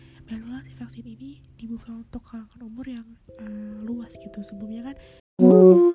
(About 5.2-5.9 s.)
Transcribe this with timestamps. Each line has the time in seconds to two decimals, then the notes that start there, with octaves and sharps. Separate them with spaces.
5.40 F#3 B3
5.51 G#4
5.62 F#4
5.72 F4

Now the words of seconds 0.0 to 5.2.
barulah si vaksin ini dibuka untuk kalangan umur yang uh, luas gitu. Sebelumnya kan